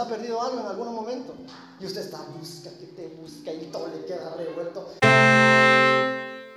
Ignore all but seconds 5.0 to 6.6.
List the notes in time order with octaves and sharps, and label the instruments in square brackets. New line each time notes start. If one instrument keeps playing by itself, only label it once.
[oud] C3 A3 [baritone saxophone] C4